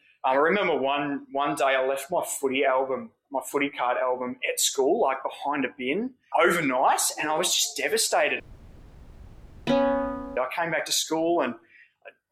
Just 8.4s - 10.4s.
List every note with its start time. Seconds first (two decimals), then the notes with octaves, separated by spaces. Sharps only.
9.67 B3 C#4